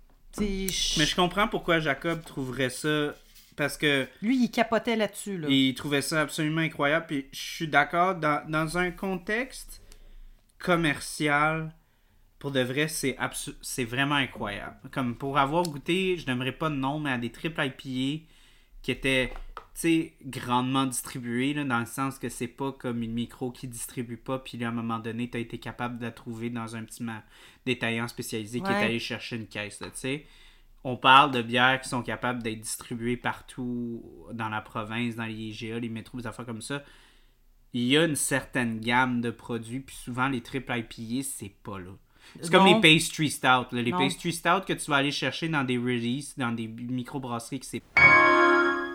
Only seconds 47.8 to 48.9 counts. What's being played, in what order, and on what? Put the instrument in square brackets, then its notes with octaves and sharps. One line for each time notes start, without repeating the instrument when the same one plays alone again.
[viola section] C#4 D#4 F4 [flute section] C6 E6 F6 [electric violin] G#6 [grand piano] C#7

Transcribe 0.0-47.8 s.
Mais je comprends pourquoi Jacob trouverait ça. Parce que Lui, il capotait là-dessus. Là. il trouvait ça absolument incroyable. Puis je suis d'accord, dans, dans un contexte commercial, pour de vrai, c'est absu- c'est vraiment incroyable. Comme pour avoir goûté, je n'aimerais pas de nom, mais à des triples IPA qui étaient, tu sais, grandement distribués, là, dans le sens que c'est pas comme une micro qui distribue pas, puis là, à un moment donné, tu as été capable de la trouver dans un petit ma- détaillant spécialisé qui est allé chercher une caisse, là, tu sais. On parle de bières qui sont capables d'être distribuées partout dans la province, dans les IGA, les métros, des affaires comme ça. Il y a une certaine gamme de produits, puis souvent les triple IPA, c'est pas là. C'est comme les pastry stout. là. Les Non. pastry stout que tu vas aller chercher dans des releases, dans des microbrasseries que c'est